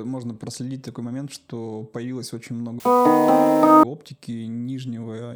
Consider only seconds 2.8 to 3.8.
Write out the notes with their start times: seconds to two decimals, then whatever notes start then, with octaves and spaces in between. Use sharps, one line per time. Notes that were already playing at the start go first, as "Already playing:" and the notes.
2.85 B3
3.05 D#3
3.28 C4
3.63 D#4